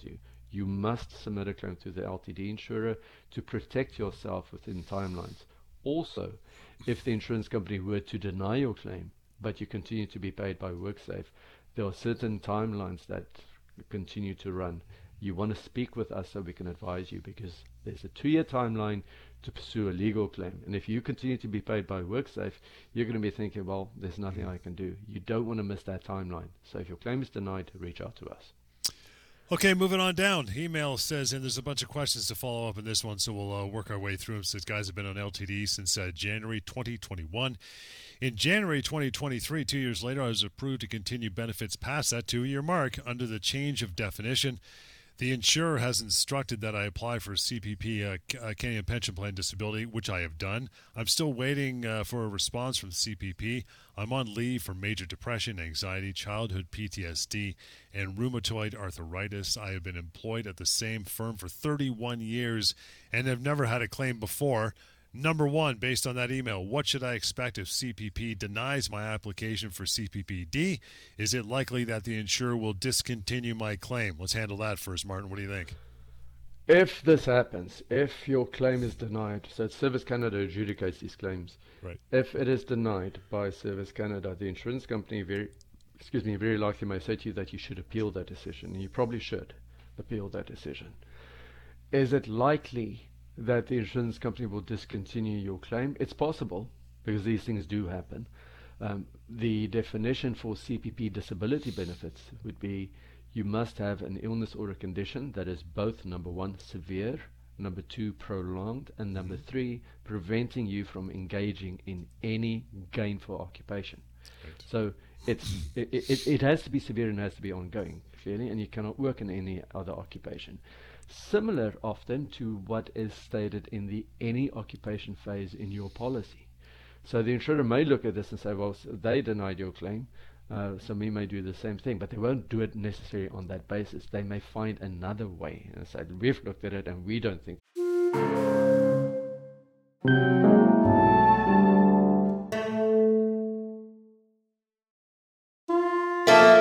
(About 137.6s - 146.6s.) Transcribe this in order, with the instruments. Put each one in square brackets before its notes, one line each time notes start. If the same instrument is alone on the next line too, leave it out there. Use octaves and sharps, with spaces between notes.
[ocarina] F4
[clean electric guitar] G#2 C#3 A#5 [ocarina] A4
[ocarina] C5
[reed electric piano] C3 G6 [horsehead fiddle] F#3 C4
[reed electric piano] G#3 [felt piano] A#3 [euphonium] E4
[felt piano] B1 [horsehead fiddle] A3 A5
[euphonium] D2 [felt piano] G3
[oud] A3
[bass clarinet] F4
[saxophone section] F3 A3 A#3 [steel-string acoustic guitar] A4 E5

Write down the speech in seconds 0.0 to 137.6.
you, you must submit a claim to the LTD insurer to protect yourself within timelines. Also, if the insurance company were to deny your claim, but you continue to be paid by WorkSafe, there are certain timelines that continue to run. You want to speak with us so we can advise you because there's a two year timeline to pursue a legal claim. And if you continue to be paid by WorkSafe, you're going to be thinking, well, there's nothing I can do. You don't want to miss that timeline. So if your claim is denied, reach out to us. Okay, moving on down. Email says, and there's a bunch of questions to follow up in this one, so we'll uh, work our way through them. Says guys have been on LTD since uh, January 2021. In January 2023, two years later, I was approved to continue benefits past that two-year mark under the change of definition. The insurer has instructed that I apply for CPP, uh, Canadian Pension Plan Disability, which I have done. I'm still waiting uh, for a response from CPP. I'm on leave for major depression, anxiety, childhood PTSD, and rheumatoid arthritis. I have been employed at the same firm for 31 years and have never had a claim before. Number one, based on that email, what should I expect if CPP denies my application for CPPD? Is it likely that the insurer will discontinue my claim? Let's handle that first, Martin. What do you think? If this happens, if your claim is denied, so Service Canada adjudicates these claims. Right. If it is denied by Service Canada, the insurance company very, excuse me, very likely may say to you that you should appeal that decision. You probably should appeal that decision. Is it likely that the insurance company will discontinue your claim. It's possible because these things do happen. Um, the definition for CPP disability benefits would be you must have an illness or a condition that is both number one, severe, number two, prolonged, and number mm-hmm. three, preventing you from engaging in any gainful occupation. Right. So it's it, it, it has to be severe and has to be ongoing, clearly, and you cannot work in any other occupation. Similar often to what is stated in the any occupation phase in your policy. So the insurer may look at this and say, well, they denied your claim, uh, so we may do the same thing, but they won't do it necessarily on that basis. They may find another way and say, we've looked at it and we don't think